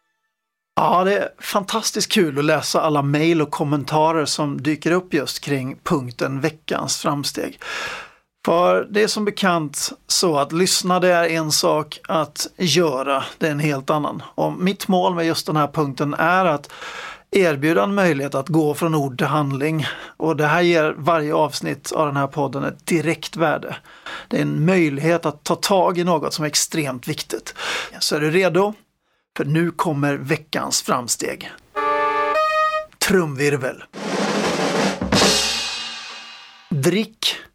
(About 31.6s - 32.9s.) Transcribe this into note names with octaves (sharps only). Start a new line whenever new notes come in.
D4 G#4 A4 D5
D#5